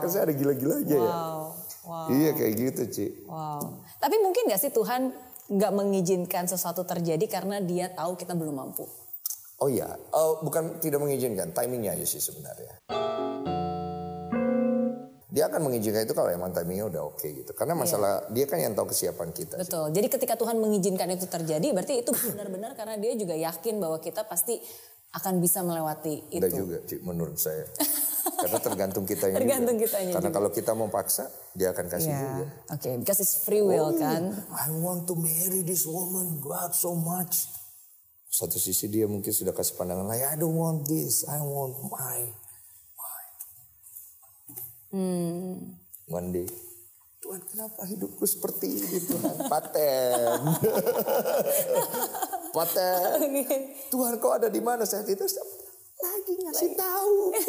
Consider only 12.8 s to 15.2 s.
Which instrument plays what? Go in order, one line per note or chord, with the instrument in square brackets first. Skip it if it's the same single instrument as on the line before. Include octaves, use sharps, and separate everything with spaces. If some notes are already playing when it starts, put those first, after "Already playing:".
[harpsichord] A#2 E5 D6 [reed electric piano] G4 G#4 F#5
[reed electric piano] C#4 F#4 G#4
[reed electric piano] F2 F3 [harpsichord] D3
[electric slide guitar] A#3 B4 C5
[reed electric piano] C4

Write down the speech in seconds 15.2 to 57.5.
Dia akan mengizinkan itu kalau emang timingnya udah oke gitu. Karena masalah dia kan yang tahu kesiapan kita. Betul. Jadi ketika Tuhan mengizinkan itu terjadi, berarti itu benar-benar karena dia juga yakin bahwa kita pasti akan bisa melewati Enggak itu. juga Ci, menurut saya. Karena tergantung kitanya Tergantung juga. kitanya Karena juga. kalau kita mau paksa, dia akan kasih Ya, juga. oke, because it's free will Oh, kan. I want to marry this woman, God so much. Satu sisi dia mungkin sudah kasih pandangan lain, I don't want this, I want my, my. Hmm. One day, Tuhan kenapa hidupku seperti ini Tuhan? Paten. Paten. Tuhan kau ada di mana saat itu? Lagi ngasih tahu.